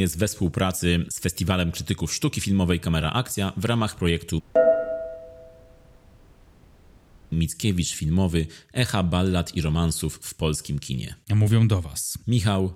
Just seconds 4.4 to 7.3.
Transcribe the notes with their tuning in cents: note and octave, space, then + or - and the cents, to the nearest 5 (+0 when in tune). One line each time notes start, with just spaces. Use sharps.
B4 +35 E5 -15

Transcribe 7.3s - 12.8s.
Mickiewicz Filmowy Echa Ballad i Romansów w polskim kinie. Mówią do Was Michał